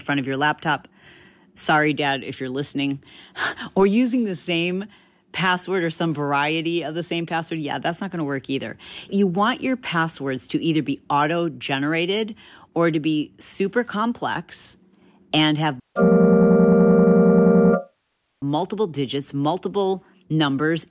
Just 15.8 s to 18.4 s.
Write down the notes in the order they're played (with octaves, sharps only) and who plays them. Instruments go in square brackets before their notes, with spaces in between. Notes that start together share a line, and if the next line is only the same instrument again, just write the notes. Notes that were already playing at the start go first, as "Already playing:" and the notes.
[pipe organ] F3 F#3 G#3 A#3 G4 A#4